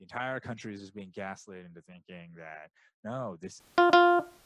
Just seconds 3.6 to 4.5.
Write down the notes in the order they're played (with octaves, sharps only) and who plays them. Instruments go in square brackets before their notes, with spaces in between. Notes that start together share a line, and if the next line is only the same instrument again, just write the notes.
[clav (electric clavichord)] F4
F4